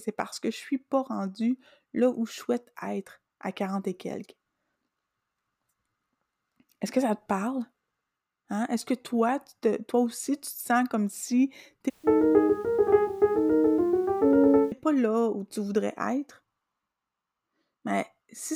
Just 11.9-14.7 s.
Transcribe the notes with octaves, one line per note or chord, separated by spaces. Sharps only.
D#4 A4
A#4
G#4
G#4
A#4
G#4
G4
G#4
G4
G#4
D#4 A4
A#4
A4
F4
F#4
G4
C#4 A4
A#4
A4
A4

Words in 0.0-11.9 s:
c'est parce que je suis pas rendue là où je souhaite être à 40 et quelques. Est-ce que ça te parle? Hein? Est-ce que toi, toi aussi, tu te sens comme si tu